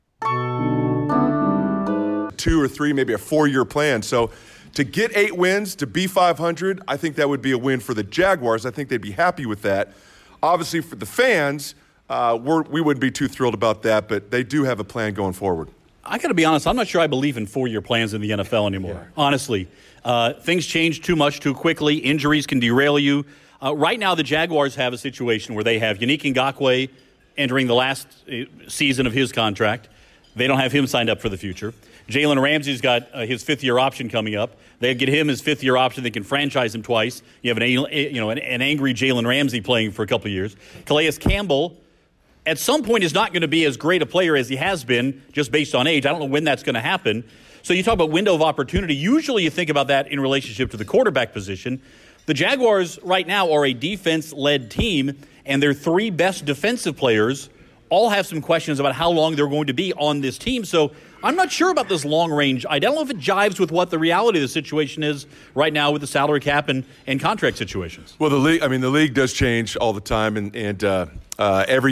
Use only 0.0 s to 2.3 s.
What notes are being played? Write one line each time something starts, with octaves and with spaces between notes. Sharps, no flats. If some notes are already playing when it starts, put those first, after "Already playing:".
B2 A4 C#6
B1 D3
C#2 B3 D4 E4
G#1 G3
G#2 B4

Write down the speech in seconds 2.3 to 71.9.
two or three, maybe a four year plan. So to get eight wins, to be 500, I think that would be a win for the Jaguars. I think they'd be happy with that. Obviously, for the fans, uh, we're, we would not be too thrilled about that, but they do have a plan going forward. I got to be honest, I'm not sure I believe in four year plans in the NFL anymore. Yeah. Honestly, uh, things change too much too quickly. Injuries can derail you. Uh, right now, the Jaguars have a situation where they have Yannick Ngakoue entering the last uh, season of his contract. They don't have him signed up for the future. Jalen Ramsey's got uh, his fifth year option coming up. They get him his fifth year option. They can franchise him twice. You have an you know an, an angry Jalen Ramsey playing for a couple years. Calais Campbell at some point is not going to be as great a player as he has been just based on age. I don't know when that's going to happen. So you talk about window of opportunity. Usually you think about that in relationship to the quarterback position. The Jaguars right now are a defense led team, and their three best defensive players all have some questions about how long they're going to be on this team. So I'm not sure about this long range. I don't know if it jives with what the reality of the situation is right now with the salary cap and, and contract situations. Well, the league, I mean, the league does change all the time, and, and uh, uh, every